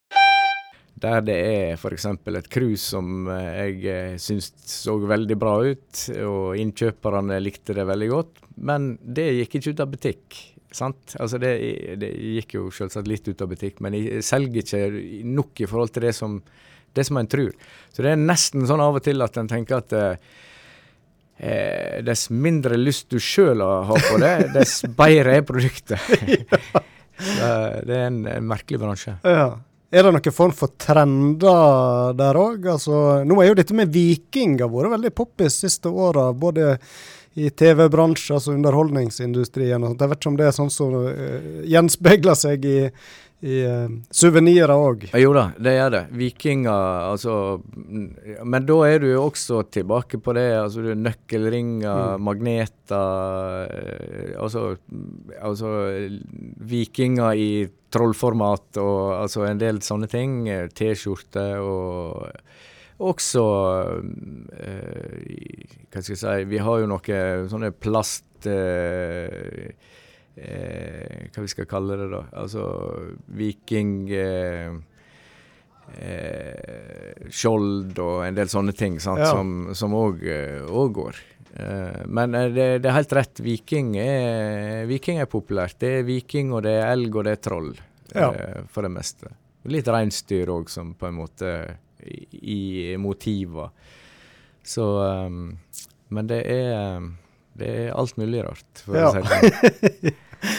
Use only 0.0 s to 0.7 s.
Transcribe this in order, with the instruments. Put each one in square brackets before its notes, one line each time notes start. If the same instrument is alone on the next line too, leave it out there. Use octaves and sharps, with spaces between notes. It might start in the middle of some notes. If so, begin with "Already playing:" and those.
[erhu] G5